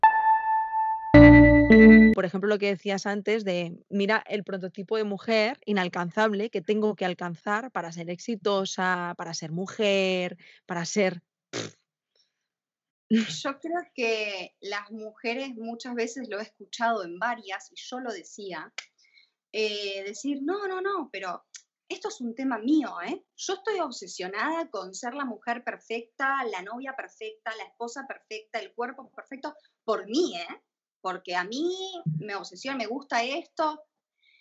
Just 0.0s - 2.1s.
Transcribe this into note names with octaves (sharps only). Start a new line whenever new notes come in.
A5
A#1 D4 B6
A3 B6